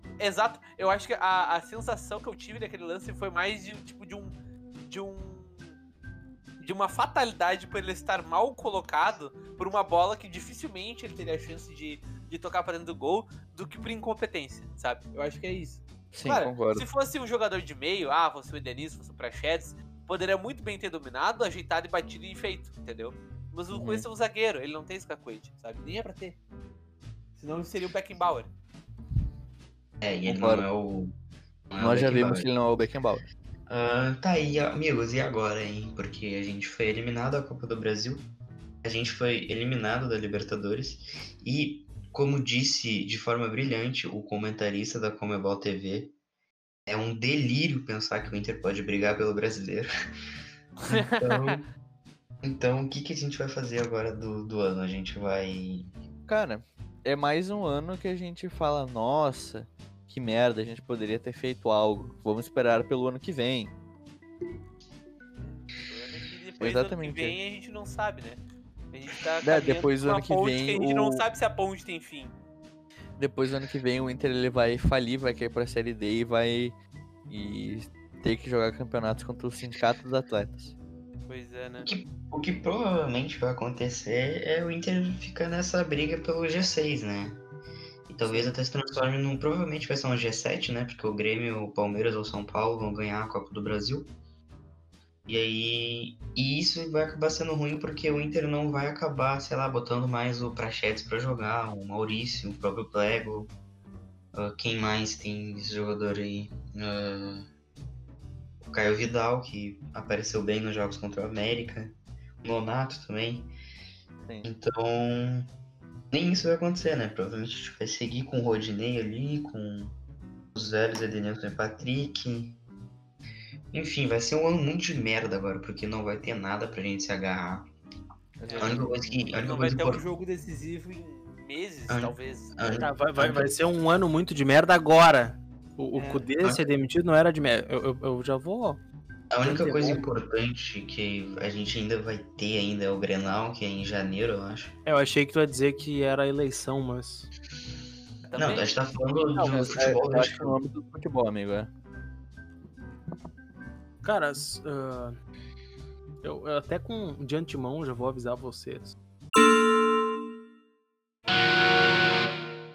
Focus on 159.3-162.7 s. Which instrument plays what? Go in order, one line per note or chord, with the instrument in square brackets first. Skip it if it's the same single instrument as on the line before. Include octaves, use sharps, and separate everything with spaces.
[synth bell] A#3 D4 A4 C6 E6 F7
[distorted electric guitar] A#2 F#3 [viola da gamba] D#3 F4 A#4 [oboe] F#5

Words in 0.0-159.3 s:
Exato. Eu acho que a, a sensação que eu tive naquele lance foi mais de tipo de um de um de uma fatalidade por ele estar mal colocado por uma bola que dificilmente ele teria a chance de, de tocar para dentro do gol do que por incompetência, sabe? Eu acho que é isso. Sim, Claro, concordo. se fosse um jogador de meio, ah, fosse o Edenilson, fosse o Prachedes, poderia muito bem ter dominado, ajeitado e batido e feito, entendeu? Mas o Uhum. Cuesta é um zagueiro, ele não tem esse cacoete, sabe? Nem é pra ter. Senão ele seria o Beckenbauer. É, e ele Concordo. não é o. não é o Nós já Beckenbauer. vimos que ele não é o Beckenbauer. Ah, tá aí, amigos, e agora, hein? Porque a gente foi eliminado da Copa do Brasil, a gente foi eliminado da Libertadores, e, como disse de forma brilhante o comentarista da Comebol TV, é um delírio pensar que o Inter pode brigar pelo brasileiro. Então, então o que, que a gente vai fazer agora do, do ano? A gente vai. Cara, é mais um ano que a gente fala, nossa, que merda, a gente poderia ter feito algo. Vamos esperar pelo ano que vem. Depois Exatamente. do ano que vem a gente não sabe, né? A gente tá É, depois do ano que ponte vem, que a gente o- não sabe se a ponte tem fim. Depois do ano que vem o Inter ele vai falir, vai cair pra Série D e vai e ter que jogar campeonatos contra o sindicato dos atletas. Pois é, né? O que provavelmente vai acontecer é o Inter ficar nessa briga pelo G6, né? E talvez até se transforme num. Provavelmente vai ser um G7, né? Porque o Grêmio, o Palmeiras ou o São Paulo vão ganhar a Copa do Brasil. E aí. E isso vai acabar sendo ruim porque o Inter não vai acabar, sei lá, botando mais o Prachetes pra jogar, o Maurício, o próprio Plego. Uh, quem mais tem esse jogador aí? Uh, o Caio Vidal, que apareceu bem nos jogos contra o América. O Nonato também. Sim. Então. Nem isso vai acontecer, né? Provavelmente a gente vai seguir com o Rodinei ali, com os velhos Edenilson e Patrick. Enfim, vai ser um ano muito de merda agora, porque não vai ter nada pra gente se agarrar. A única coisa que. A única Não vai coisa ter um jogo decisivo em meses, Ah, talvez. a única- Tá, vai, vai, vai ser um ano muito de merda agora. O, o É. Kudê ser demitido não era de merda. Eu, eu, eu já vou. A única coisa bom. importante que a gente ainda vai ter ainda é o Grenal, que é em janeiro, eu acho. Eu achei que tu ia dizer que era a eleição, mas. Não, Também. a gente tá falando Não, de é, futebol eu desde acho que é o nome do futebol, amigo, é. Cara, ah, eu, eu até com de antemão já vou avisar vocês.